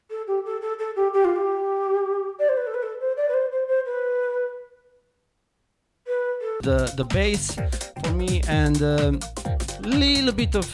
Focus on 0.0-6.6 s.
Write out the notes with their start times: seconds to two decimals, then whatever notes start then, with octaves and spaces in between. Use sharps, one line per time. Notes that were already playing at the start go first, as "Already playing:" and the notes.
0.10 A4
0.27 G4
0.45 A4
0.61 A4
0.79 A4
0.96 G4
1.13 G4
1.24 F4
1.35 G4
2.39 D5
2.48 C5
2.57 B4
2.66 A4
2.74 B4
2.82 A4
3.00 C5
3.16 D5
3.28 B4
3.33 C5
3.52 C5
3.67 C5
3.85 B4
6.07 B4
6.41 A4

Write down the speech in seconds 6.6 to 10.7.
the the bass for me and um, little bit of